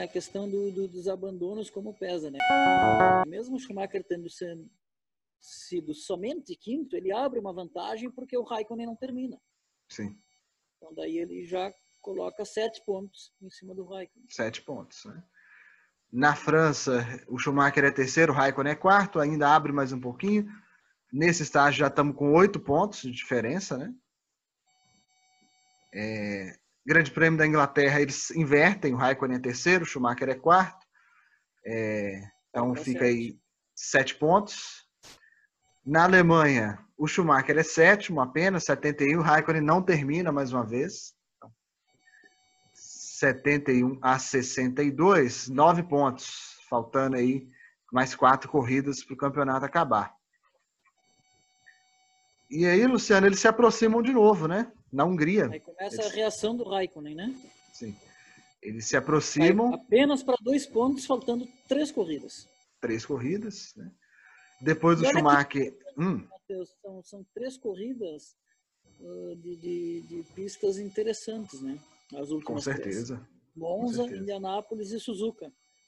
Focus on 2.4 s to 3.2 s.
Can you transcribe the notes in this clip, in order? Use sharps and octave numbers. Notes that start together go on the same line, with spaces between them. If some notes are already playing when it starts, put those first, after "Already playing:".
Already playing: F#5
C#4
F#3
A2
F#3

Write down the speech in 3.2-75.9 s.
Mesmo o Schumacher tendo sido sido somente quinto, ele abre uma vantagem porque o Raikkonen não termina. Sim. Então daí ele já coloca sete pontos em cima do Raikkonen. Sete pontos, né? Na França, o Schumacher é terceiro, o Raikkonen é quarto, ainda abre mais um pouquinho. Nesse estágio já estamos com oito pontos de diferença, né? É... Grande Prêmio da Inglaterra, eles invertem, o Raikkonen é terceiro, o Schumacher é quarto. É... Então tá fica aí sete pontos. Na Alemanha, o Schumacher é sétimo apenas, 71. O Raikkonen não termina mais uma vez. 71 a 62, nove pontos. Faltando aí mais quatro corridas para o campeonato acabar. E aí, Luciano, eles se aproximam de novo, né? Na Hungria. Aí começa eles... a reação do Raikkonen, né? Sim. Eles se aproximam. apenas para dois pontos, faltando três corridas. Três corridas, né? Depois do Schumacher. Que, hum. São, são três corridas uh, de, de, de, pistas interessantes, né? As últimas Com certeza. Três. Monza, certeza. Indianápolis e Suzuka.